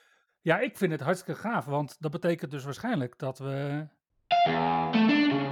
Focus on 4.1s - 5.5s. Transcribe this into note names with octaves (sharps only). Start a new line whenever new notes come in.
F5
E2
A3
D4
C#3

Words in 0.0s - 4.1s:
ja, ik vind het hartstikke gaaf. Want dat betekent dus waarschijnlijk dat we,